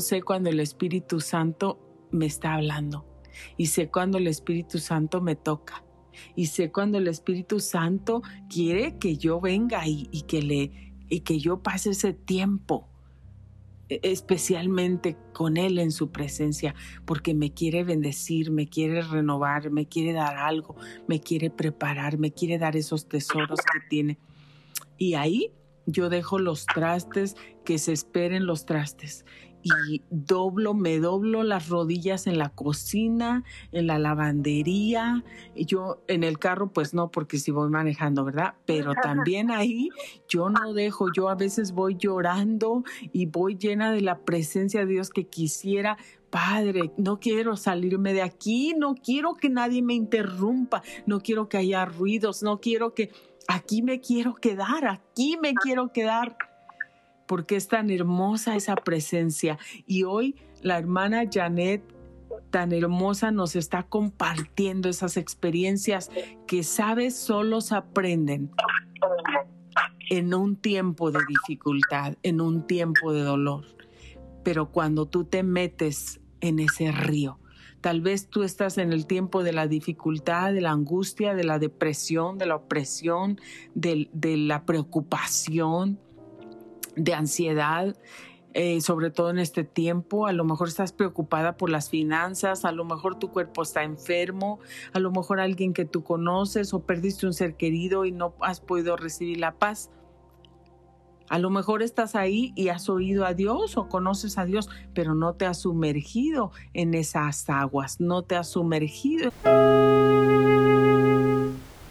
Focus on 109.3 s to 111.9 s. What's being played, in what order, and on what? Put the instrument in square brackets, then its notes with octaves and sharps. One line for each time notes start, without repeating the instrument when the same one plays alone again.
[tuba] C3 [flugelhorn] G#4 [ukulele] E5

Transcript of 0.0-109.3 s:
sé cuando el Espíritu Santo me está hablando. Y sé cuando el Espíritu Santo me toca. Y sé cuando el Espíritu Santo quiere que yo venga y, que le y que yo pase ese tiempo especialmente con Él en su presencia, porque me quiere bendecir, me quiere renovar, me quiere dar algo, me quiere preparar, me quiere dar esos tesoros que tiene. Y ahí yo dejo los trastes, que se esperen los trastes y doblo, me doblo las rodillas en la cocina, en la lavandería. Yo en el carro, pues no, porque si voy manejando, ¿verdad? Pero también ahí yo no dejo, yo a veces voy llorando y voy llena de la presencia de Dios que quisiera. Padre, no quiero salirme de aquí, no quiero que nadie me interrumpa, no quiero que haya ruidos, no quiero que... Aquí me quiero quedar, aquí me quiero quedar porque es tan hermosa esa presencia. Y hoy la hermana Janet tan hermosa nos está compartiendo esas experiencias que sabes solo se aprenden en un tiempo de dificultad, en un tiempo de dolor. Pero cuando tú te metes en ese río, tal vez tú estás en el tiempo de la dificultad, de la angustia, de la depresión, de la opresión, de, de la preocupación, de ansiedad, eh, sobre todo en este tiempo. A lo mejor estás preocupada por las finanzas, a lo mejor tu cuerpo está enfermo, a lo mejor alguien que tú conoces o perdiste un ser querido y no has podido recibir la paz. A lo mejor estás ahí y has oído a Dios o conoces a Dios, pero no te has sumergido en esas aguas, no te has sumergido